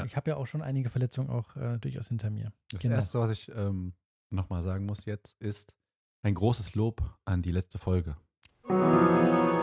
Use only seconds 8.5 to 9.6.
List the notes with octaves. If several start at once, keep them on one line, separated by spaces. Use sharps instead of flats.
F#3 B3 D#4 G#4 C#5
E3
F3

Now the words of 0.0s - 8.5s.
Ich habe ja auch schon einige Verletzungen auch äh, durchaus hinter mir. Das Genau. Erste, was ich ähm, nochmal sagen muss jetzt, ist ein großes Lob an die letzte Folge.